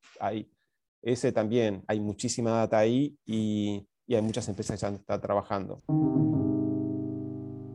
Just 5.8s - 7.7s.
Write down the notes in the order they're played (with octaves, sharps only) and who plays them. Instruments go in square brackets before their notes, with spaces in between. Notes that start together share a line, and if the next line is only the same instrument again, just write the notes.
[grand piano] D#3
C3
A#2 D#3
G#2 C3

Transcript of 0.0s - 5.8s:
hay ese también, hay muchísima data ahí y, y hay muchas empresas que ya están trabajando.